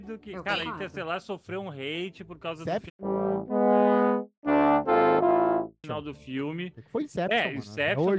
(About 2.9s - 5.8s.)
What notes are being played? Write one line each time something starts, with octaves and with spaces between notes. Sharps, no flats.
A1 G3
G#3 B3
D2 D4
G#1 D#2 C4 F4 A4
A1 E4 F4